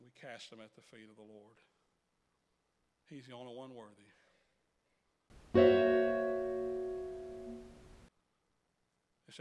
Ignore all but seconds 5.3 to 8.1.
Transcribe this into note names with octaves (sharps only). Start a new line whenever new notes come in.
A#3 F#4 C5 C#5 E5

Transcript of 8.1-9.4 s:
This